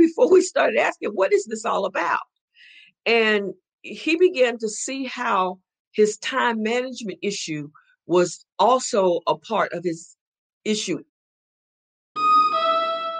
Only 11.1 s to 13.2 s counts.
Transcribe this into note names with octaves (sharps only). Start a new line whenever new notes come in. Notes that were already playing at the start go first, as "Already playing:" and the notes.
D#6
E5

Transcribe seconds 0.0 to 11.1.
before we started asking, what is this all about? And he began to see how his time management issue was also a part of his issue